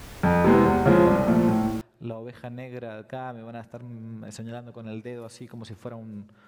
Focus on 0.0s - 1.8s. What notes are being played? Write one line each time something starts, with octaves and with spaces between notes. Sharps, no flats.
F2
C3 E3 G#3 B3
E2
C#3 F3 G#3
C2
A#2 F3 A3
A2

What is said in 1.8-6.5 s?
oveja negra de acá, me van a estar mm, señalando con el dedo así como si fuera un,